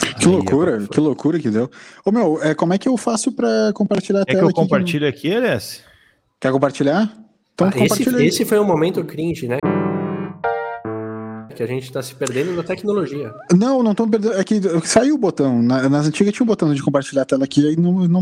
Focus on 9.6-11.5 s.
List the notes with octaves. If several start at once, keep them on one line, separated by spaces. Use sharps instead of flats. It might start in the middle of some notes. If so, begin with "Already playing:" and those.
G#2 D3 E3 F#3 G3
A#4 D5 F5 G5 A#5
A2 A3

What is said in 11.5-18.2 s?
Que a gente está se perdendo na tecnologia. Não, não estamos perdendo. É que saiu o botão. Na, nas antigas tinha o um botão de compartilhar a tela aqui, aí não, não